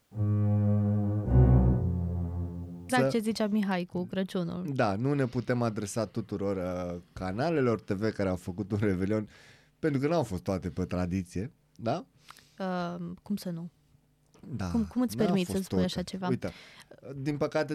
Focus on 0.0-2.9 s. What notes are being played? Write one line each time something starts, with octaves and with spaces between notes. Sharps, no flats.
G#2
C2 B2 F#3
F2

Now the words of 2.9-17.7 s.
Exact ce zicea Mihai cu Crăciunul. Da, nu ne putem adresa tuturor uh, canalelor TV care au făcut un Revelion, pentru că n-au fost toate pe tradiție, da? Uh, cum să nu? Da. Cum- cum îți n-au permiți fost să spui așa ceva? Uite, din păcate